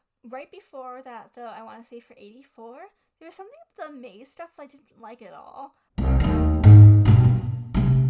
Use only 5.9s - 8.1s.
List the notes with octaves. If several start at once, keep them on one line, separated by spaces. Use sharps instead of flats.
C2
D#2 A3
G#2
G2 B2
A#3
C3 A3